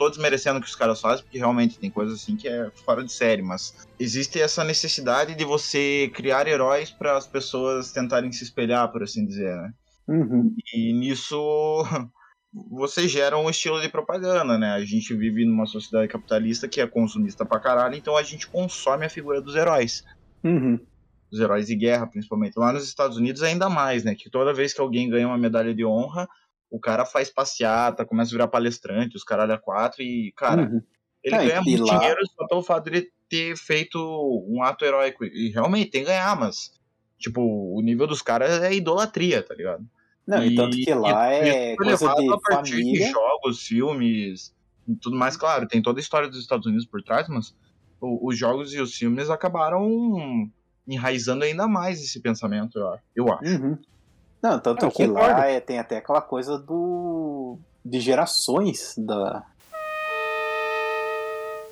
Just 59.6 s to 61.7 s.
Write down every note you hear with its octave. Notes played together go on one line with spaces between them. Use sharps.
D#5
A4